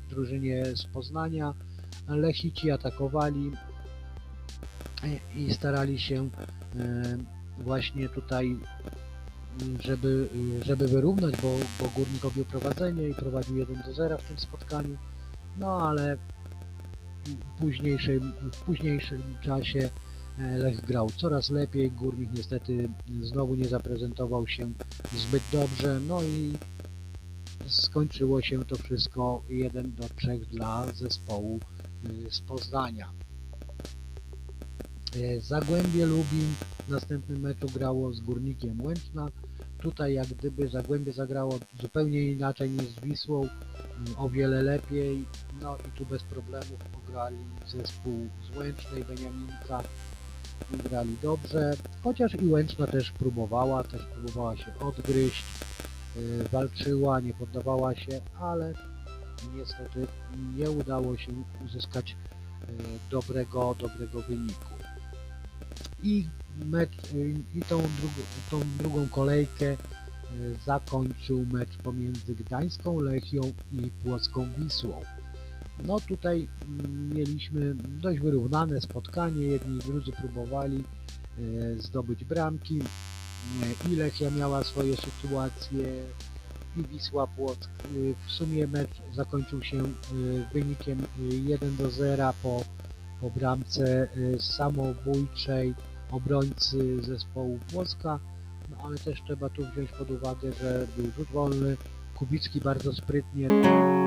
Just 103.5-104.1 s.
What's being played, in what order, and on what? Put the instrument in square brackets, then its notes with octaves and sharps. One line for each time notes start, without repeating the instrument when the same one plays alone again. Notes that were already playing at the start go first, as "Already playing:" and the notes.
Already playing: [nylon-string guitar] G#3 C#4
C#3 F#3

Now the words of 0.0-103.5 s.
drużynie z Poznania. Lechici atakowali i starali się y, właśnie tutaj żeby, żeby wyrównać, bo, bo Górnik objął prowadzenie i prowadził 1 do 0 w tym spotkaniu. No ale w późniejszym, w późniejszym czasie e, Lech grał coraz lepiej, Górnik niestety znowu nie zaprezentował się zbyt dobrze, no i skończyło się to wszystko 1 do 3 dla zespołu e, z Poznania. E, Zagłębie Lubin w następnym meczu grało z Górnikiem Łęczna. Tutaj jak gdyby Zagłębie zagrało zupełnie inaczej niż z Wisłą, o wiele lepiej. No i tu bez problemów pograli zespół z Łęcznej, Beniaminka grali dobrze, chociaż i Łęczna też próbowała, też próbowała się odgryźć, yy, walczyła, nie poddawała się, ale niestety nie udało się uzyskać yy, dobrego, dobrego wyniku i, mecz, i tą, drugą, tą drugą kolejkę e, zakończył mecz pomiędzy Gdańską Lechią i Płocką Wisłą. No tutaj mm, mieliśmy dość wyrównane spotkanie, jedni i drudzy próbowali e, zdobyć bramki e, i Lechia miała swoje sytuacje i Wisła Płock. W sumie mecz zakończył się wynikiem 1 do 0 po, po bramce samobójczej obrońcy zespołu Płocka, no ale też trzeba tu wziąć pod uwagę, że był rzut wolny, Kubicki bardzo sprytnie